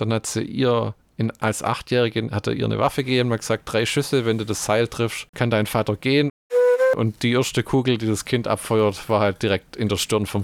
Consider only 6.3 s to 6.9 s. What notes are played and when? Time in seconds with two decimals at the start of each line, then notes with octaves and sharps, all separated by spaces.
6.52 B4
6.78 C5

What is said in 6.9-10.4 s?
Und die erste Kugel, die das Kind abfeuert, war halt direkt in der Stirn vom